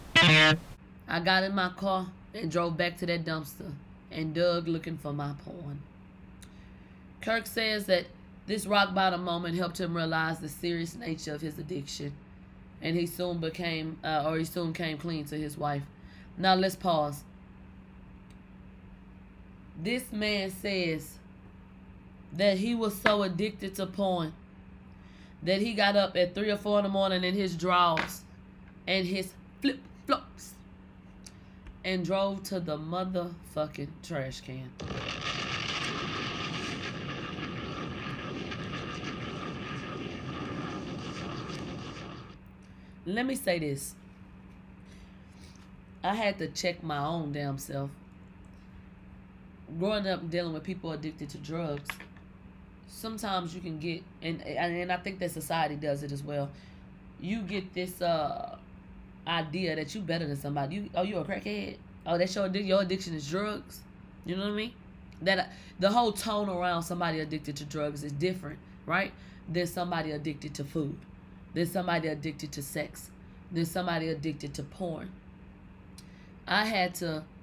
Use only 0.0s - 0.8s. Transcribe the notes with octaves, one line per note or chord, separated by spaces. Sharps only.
E4
F3
D#3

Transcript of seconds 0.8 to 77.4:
I got in my car and drove back to that dumpster and dug looking for my porn. Kirk says that this rock bottom moment helped him realize the serious nature of his addiction, and he soon became, uh, or he soon came clean to his wife. Now let's pause. This man says that he was so addicted to porn that he got up at three or four in the morning in his drawers and his flip flops and drove to the motherfucking trash can. Let me say this. I had to check my own damn self. Growing up dealing with people addicted to drugs, sometimes you can get and and I think that society does it as well. You get this uh idea that you better than somebody. You oh you a crackhead? Oh that's your. Your addiction is drugs. You know what I mean? That the whole tone around somebody addicted to drugs is different, right? Than somebody addicted to food. Than somebody addicted to sex. Than somebody addicted to porn. I had to